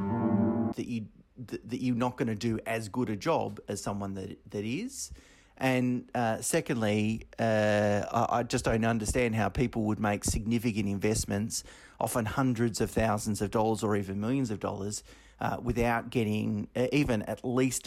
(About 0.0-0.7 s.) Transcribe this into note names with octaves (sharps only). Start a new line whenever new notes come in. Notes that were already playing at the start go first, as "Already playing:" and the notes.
Already playing: G2
A#2
A2
G2
A2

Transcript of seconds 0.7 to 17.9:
that you that you're not going to do as good a job as someone that that is. And uh, secondly, uh, I, I just don't understand how people would make significant investments, often hundreds of thousands of dollars or even millions of dollars, uh, without getting uh, even at least